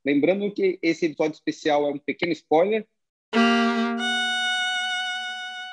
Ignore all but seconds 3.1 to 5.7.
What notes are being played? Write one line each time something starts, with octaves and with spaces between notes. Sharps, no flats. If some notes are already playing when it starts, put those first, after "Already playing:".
A#3 G4
F#5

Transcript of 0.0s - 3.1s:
Lembrando que esse episódio especial é um pequeno spoiler